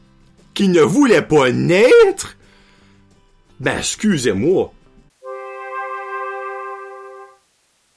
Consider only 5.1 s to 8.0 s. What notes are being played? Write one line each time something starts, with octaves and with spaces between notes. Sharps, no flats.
G4 C5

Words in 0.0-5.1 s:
qu'il ne voulait pas naître, ben excusez-moi,